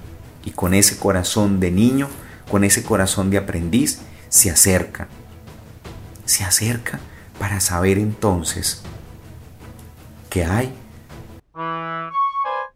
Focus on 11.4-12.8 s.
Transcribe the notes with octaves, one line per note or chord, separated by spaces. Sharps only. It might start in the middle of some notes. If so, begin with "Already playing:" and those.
E3
C#6
B4 C5 D5 G#5